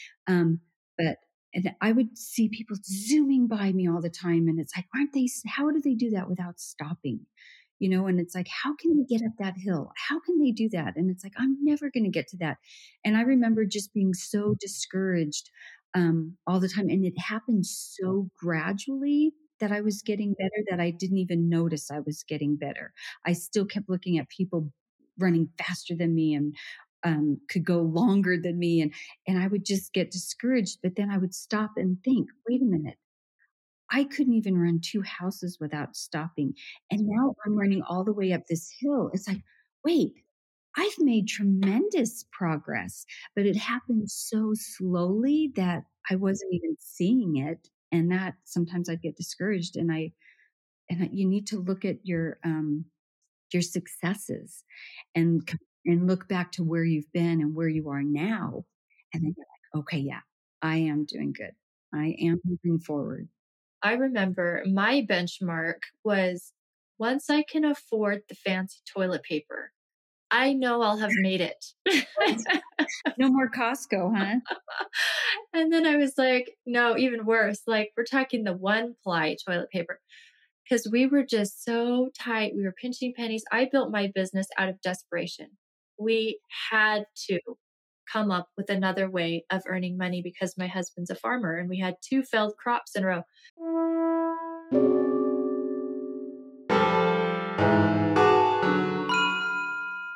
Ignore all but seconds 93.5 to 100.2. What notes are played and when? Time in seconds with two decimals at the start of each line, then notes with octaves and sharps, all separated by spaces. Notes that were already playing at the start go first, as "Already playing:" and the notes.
93.60 E4
94.71 C4 C#4 F#4 G#4 D5
96.70 F3 G3 A4
97.58 G#2 E3
98.16 F#4 G#4 B4 A5 D6
98.62 D3 F#3
99.09 B5 F6 D#7